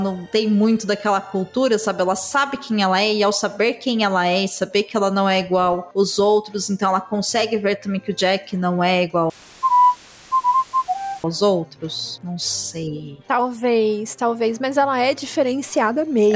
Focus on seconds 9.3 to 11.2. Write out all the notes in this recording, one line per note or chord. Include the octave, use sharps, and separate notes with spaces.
C6
B5
C6
B5
C6
C6
F#5
G5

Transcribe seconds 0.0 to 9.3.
não tem muito daquela cultura, sabe? Ela sabe quem ela é e ao saber quem ela é e saber que ela não é igual os outros, então ela consegue ver também que o Jack não é igual